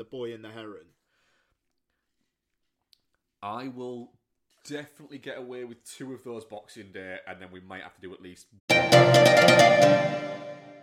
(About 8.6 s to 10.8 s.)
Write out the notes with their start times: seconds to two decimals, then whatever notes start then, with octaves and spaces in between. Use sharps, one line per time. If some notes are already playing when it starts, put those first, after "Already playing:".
8.70 F2 D#5 G5
8.92 C3 F3 D5 F5
9.14 F2 D5 F5
9.26 D#5 G5
9.37 C3 D5 F5
9.42 F3
9.48 D#5 G5
9.59 D2 D5 F5
9.82 D3 G3